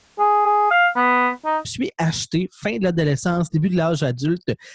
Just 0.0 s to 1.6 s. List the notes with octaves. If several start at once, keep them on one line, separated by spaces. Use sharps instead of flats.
G#4
G#4
F5
B3
D#4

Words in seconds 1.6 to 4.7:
suis acheté fin de l'adolescence, début de l'âge adulte.